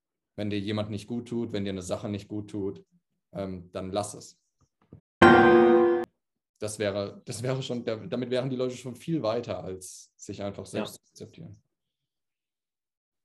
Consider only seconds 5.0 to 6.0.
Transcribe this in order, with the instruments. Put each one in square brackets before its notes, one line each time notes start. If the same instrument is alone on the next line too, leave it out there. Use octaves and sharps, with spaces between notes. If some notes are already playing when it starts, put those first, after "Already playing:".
[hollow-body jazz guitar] A#3 B3 F4 G5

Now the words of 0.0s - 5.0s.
Wenn dir jemand nicht gut tut, wenn dir eine Sache nicht gut tut, ähm, dann lass es